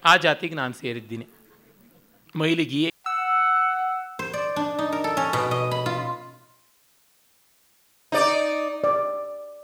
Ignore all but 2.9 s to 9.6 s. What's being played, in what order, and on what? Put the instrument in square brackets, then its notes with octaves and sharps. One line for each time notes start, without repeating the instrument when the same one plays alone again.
[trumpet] F#5 [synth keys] E6
[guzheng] C5
D5
D4
D#4
A#4
A4
C#4
B2
D#5
B5
F4
[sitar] D#4 D5
[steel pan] D5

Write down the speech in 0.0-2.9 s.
ಆ ಜಾತಿಗೆ ನಾನು ಸೇರಿದ್ದೀನಿ. ಮೈಲಿಗೆಯೇ